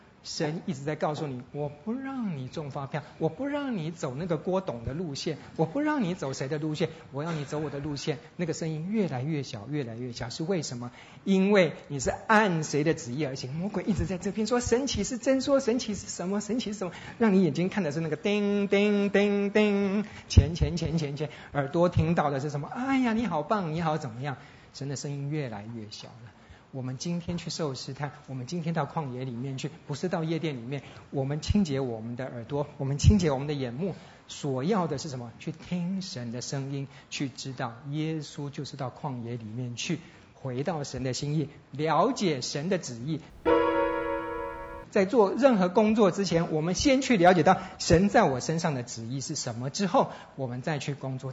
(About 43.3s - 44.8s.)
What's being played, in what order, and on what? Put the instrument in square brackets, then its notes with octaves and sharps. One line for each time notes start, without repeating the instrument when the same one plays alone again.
[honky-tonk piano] E4 A#4 B4 C#5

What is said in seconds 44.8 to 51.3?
在做任何工作之前，我们先去了解到神在我身上的旨意是什么，之后我们再去工作。